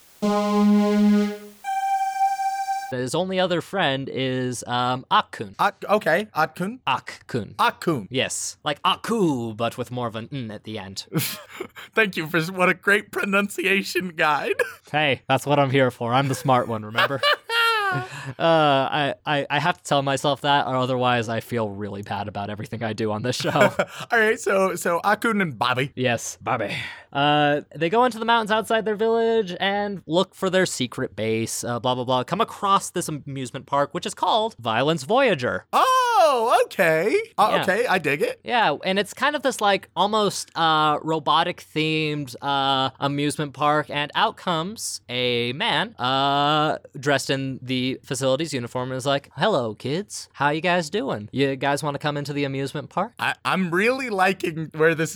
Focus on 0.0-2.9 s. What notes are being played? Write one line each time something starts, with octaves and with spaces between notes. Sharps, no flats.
G#3
G5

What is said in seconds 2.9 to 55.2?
And his only other friend is um, Akkun. Ak- okay, Atkun. Akkun. Akun. Yes, like Aku, but with more of an n at the end. Thank you for what a great pronunciation guide. hey, that's what I'm here for. I'm the smart one, remember? uh, I, I, I have to tell myself that, or otherwise I feel really bad about everything I do on this show. All right, so so Akun and Bobby. Yes, Bobby. Uh, they go into the mountains outside their village and look for their secret base, uh, blah, blah, blah. Come across this amusement park, which is called Violence Voyager. Oh, okay. Uh, Yeah. Okay, I dig it. Yeah, and it's kind of this like almost uh, robotic themed uh, amusement park, and out comes a man uh, dressed in the facility's uniform and is like, "Hello, kids. How you guys doing? You guys want to come into the amusement park?" I, I'm really liking where this